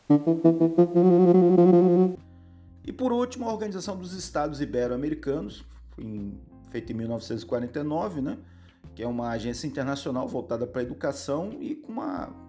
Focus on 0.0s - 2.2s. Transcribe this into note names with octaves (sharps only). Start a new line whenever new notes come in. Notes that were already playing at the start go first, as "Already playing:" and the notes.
D3
E3
E3
E3
F3
F3
F#3
F3
F#3
F3
F#3
F3
F#3
F3
F#3
F3
F#3
F3
F#3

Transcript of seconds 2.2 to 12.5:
E por último, a Organização dos Estados Ibero-Americanos, feita em 1949, né? Que é uma agência internacional voltada para a educação e com uma